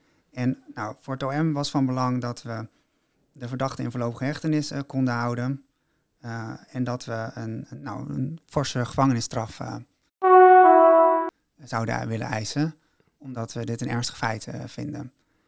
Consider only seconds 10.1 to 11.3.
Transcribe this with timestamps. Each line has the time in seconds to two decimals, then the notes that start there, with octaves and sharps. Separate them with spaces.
10.23 F#4
10.64 E4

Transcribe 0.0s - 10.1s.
En nou, voor het OM was van belang dat we de verdachte in voorlopige hechtenis eh, konden houden. Eh, en dat we een, nou, forse gevangenisstraf eh,